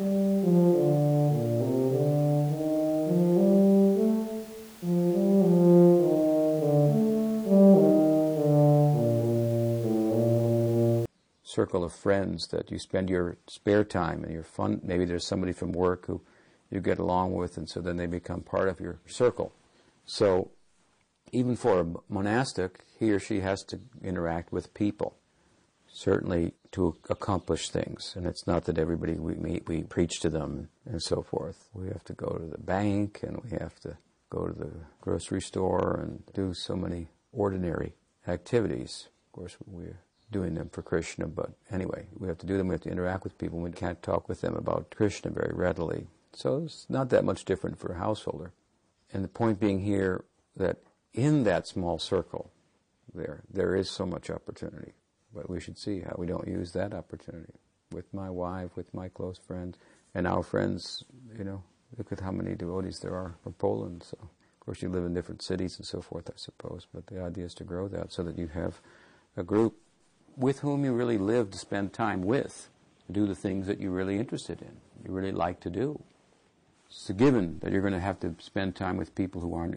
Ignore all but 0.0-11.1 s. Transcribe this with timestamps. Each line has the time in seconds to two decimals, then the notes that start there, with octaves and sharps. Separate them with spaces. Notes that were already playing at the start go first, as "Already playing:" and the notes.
Already playing: G3
0.43 F3
0.73 D3
1.31 A#2
1.61 C3
1.90 D3
2.49 D#3
3.07 F3
3.37 G3
3.95 A3
4.83 F3
5.13 G3
5.42 F3
6.00 D#3
6.59 D3
6.88 A3
7.46 G3
7.76 D#3
8.34 D3
8.93 A#2
9.22 A#2
9.81 A2
10.10 A#2
10.40 A#2
10.69 A#2